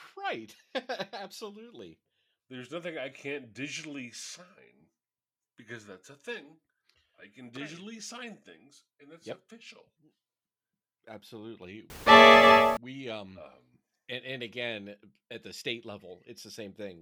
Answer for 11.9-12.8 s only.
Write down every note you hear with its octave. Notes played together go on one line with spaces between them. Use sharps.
A#3 G#4 C#5 D5 E5 A5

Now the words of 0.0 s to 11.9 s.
Right. Absolutely. There's nothing I can't digitally sign because that's a thing. I can Right. digitally sign things, and it's Yep. official. Absolutely.